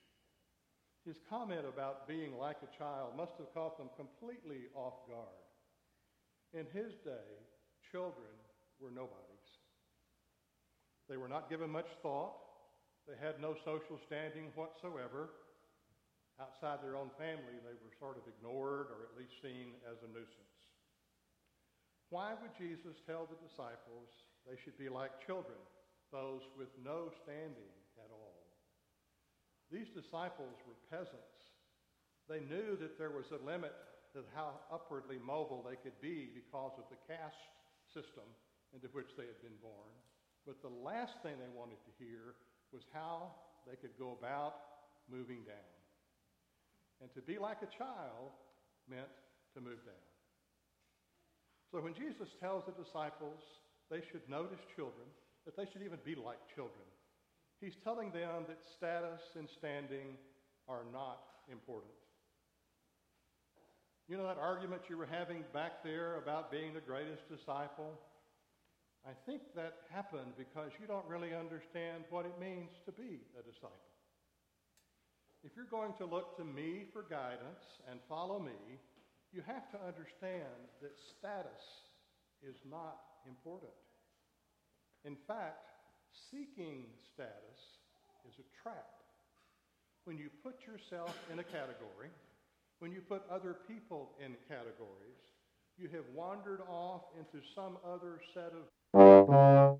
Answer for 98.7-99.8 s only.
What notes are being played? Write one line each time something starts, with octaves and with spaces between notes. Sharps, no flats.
G2
C#3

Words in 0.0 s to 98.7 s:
His comment about being like a child must have caught them completely off guard. In his day, children were nobodies. They were not given much thought. They had no social standing whatsoever. Outside their own family, they were sort of ignored or at least seen as a nuisance. Why would Jesus tell the disciples they should be like children, those with no standing at all? These disciples were peasants. They knew that there was a limit to how upwardly mobile they could be because of the caste system into which they had been born. But the last thing they wanted to hear was how they could go about moving down. And to be like a child meant to move down. So when Jesus tells the disciples they should notice children, that they should even be like children, he's telling them that status and standing are not important. You know that argument you were having back there about being the greatest disciple? I think that happened because you don't really understand what it means to be a disciple. If you're going to look to me for guidance and follow me, you have to understand that status is not important. In fact, seeking status is a trap. When you put yourself in a category, when you put other people in categories, you have wandered off into some other set of